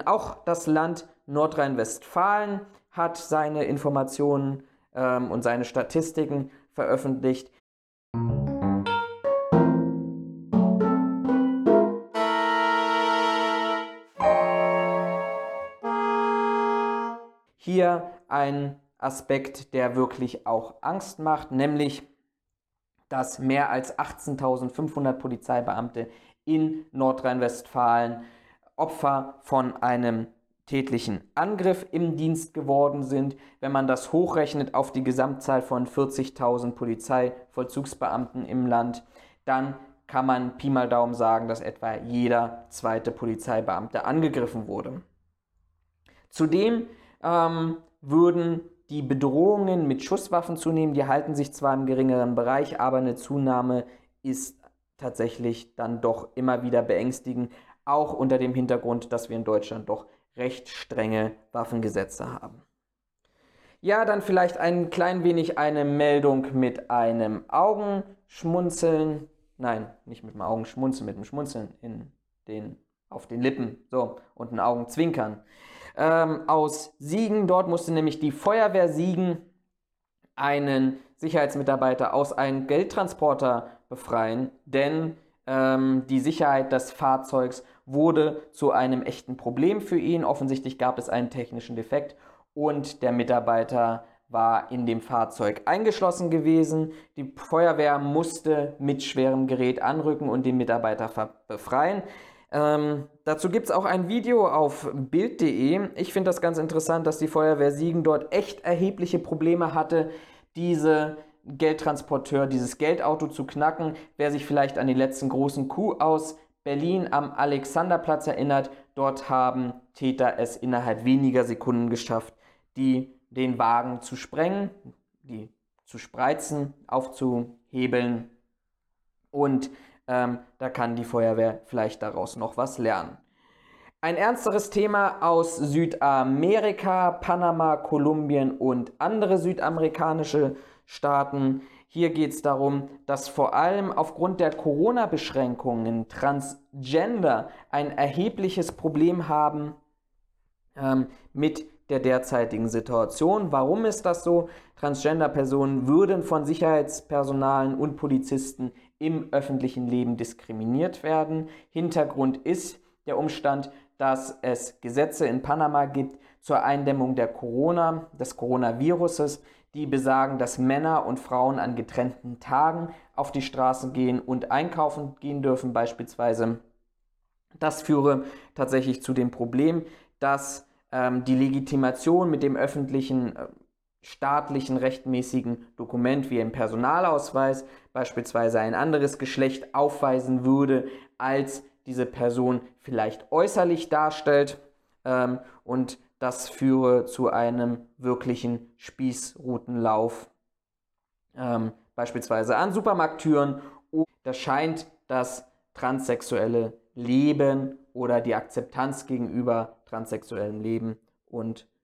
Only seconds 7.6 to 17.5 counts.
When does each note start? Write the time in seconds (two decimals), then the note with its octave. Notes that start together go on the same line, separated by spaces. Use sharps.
8.14 A#2
8.29 C#2
8.47 C#4
8.62 G2
8.86 A#4
9.24 C#5
9.52 E3 F3 A3 C4 A#4 C5
10.53 F#3 A3
10.80 C4 A4
11.25 C4 B4
11.66 G#3 E4 F4 A#4
12.15 A3 E4 A#4
14.20 F3 A4 C#5 D#5 E5 G5 A#5 C6
15.83 A#3 G#4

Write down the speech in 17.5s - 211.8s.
Hier ein Aspekt, der wirklich auch Angst macht, nämlich dass mehr als 18.500 Polizeibeamte in Nordrhein-Westfalen Opfer von einem tätlichen Angriff im Dienst geworden sind. Wenn man das hochrechnet auf die Gesamtzahl von 40.000 Polizeivollzugsbeamten im Land, dann kann man Pi mal Daumen sagen, dass etwa jeder zweite Polizeibeamte angegriffen wurde. Zudem ähm, würden die Bedrohungen mit Schusswaffen zunehmen. Die halten sich zwar im geringeren Bereich, aber eine Zunahme ist tatsächlich dann doch immer wieder beängstigend, auch unter dem Hintergrund, dass wir in Deutschland doch recht strenge Waffengesetze haben. Ja, dann vielleicht ein klein wenig eine Meldung mit einem Augenschmunzeln. Nein, nicht mit dem Augenschmunzeln, mit dem Schmunzeln in den, auf den Lippen. So, und ein Augenzwinkern. Ähm, aus Siegen, dort musste nämlich die Feuerwehr Siegen einen Sicherheitsmitarbeiter aus einem Geldtransporter befreien, denn ähm, die Sicherheit des Fahrzeugs wurde zu einem echten Problem für ihn. Offensichtlich gab es einen technischen Defekt und der Mitarbeiter war in dem Fahrzeug eingeschlossen gewesen. Die Feuerwehr musste mit schwerem Gerät anrücken und den Mitarbeiter befreien. Ähm, dazu gibt es auch ein Video auf Bild.de. Ich finde das ganz interessant, dass die Feuerwehr Siegen dort echt erhebliche Probleme hatte, diese Geldtransporteur, dieses Geldauto zu knacken. Wer sich vielleicht an den letzten großen Coup aus Berlin am Alexanderplatz erinnert, dort haben Täter es innerhalb weniger Sekunden geschafft, die, den Wagen zu sprengen, die zu spreizen, aufzuhebeln und ähm, da kann die Feuerwehr vielleicht daraus noch was lernen. Ein ernsteres Thema aus Südamerika, Panama, Kolumbien und andere südamerikanische Staaten. Hier geht es darum, dass vor allem aufgrund der Corona-Beschränkungen Transgender ein erhebliches Problem haben ähm, mit der derzeitigen Situation. Warum ist das so? Transgender-Personen würden von Sicherheitspersonalen und Polizisten im öffentlichen Leben diskriminiert werden. Hintergrund ist der Umstand, dass es Gesetze in Panama gibt zur Eindämmung der Corona, des Coronaviruses, die besagen, dass Männer und Frauen an getrennten Tagen auf die Straße gehen und einkaufen gehen dürfen beispielsweise. Das führe tatsächlich zu dem Problem, dass ähm, die Legitimation mit dem öffentlichen, äh, staatlichen, rechtmäßigen Dokument wie im Personalausweis beispielsweise ein anderes Geschlecht aufweisen würde, als diese Person vielleicht äußerlich darstellt. Ähm, und das führe zu einem wirklichen Spießrutenlauf, ähm, beispielsweise an Supermarkttüren. Das scheint das transsexuelle Leben oder die Akzeptanz gegenüber transsexuellem Leben und